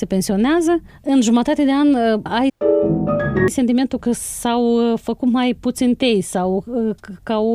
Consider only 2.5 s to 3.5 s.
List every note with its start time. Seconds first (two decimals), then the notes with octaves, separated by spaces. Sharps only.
2.61 E4 G#4 A4 D5
2.82 G#1 E2
3.06 A#3 D5 D#6
3.20 C#2 G#6
3.35 D#1 F#3 C#4 F#4 C#6 A#6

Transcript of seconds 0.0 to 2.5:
pensionează, în jumătate de an ai